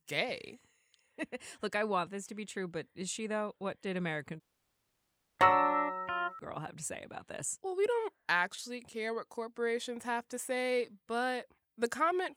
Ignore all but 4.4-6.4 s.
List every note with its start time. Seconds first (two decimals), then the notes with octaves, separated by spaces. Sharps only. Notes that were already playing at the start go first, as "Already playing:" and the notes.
5.41 F#3 D4 E6 A#6
6.09 F4